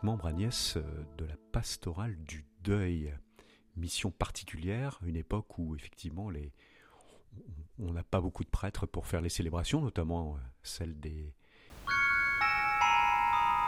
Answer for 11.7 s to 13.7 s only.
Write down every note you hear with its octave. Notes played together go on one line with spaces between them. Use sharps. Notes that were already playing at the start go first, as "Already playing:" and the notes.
C#6 F6 F#6 G#6 C#7
G#5 E6 A#6 D7 E7
G#5 A#5 B5 C7 D#7
A#5 B5 D#6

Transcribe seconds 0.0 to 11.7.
membre, Agnès, euh, de la pastorale du deuil. Mission particulière, une époque où effectivement les, on n'a pas beaucoup de prêtres pour faire les célébrations, notamment celle des,